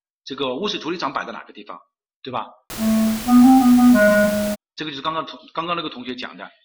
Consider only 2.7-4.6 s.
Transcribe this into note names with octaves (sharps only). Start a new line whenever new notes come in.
A3
B3
C4
B3
B3
G#3
G#3
G#3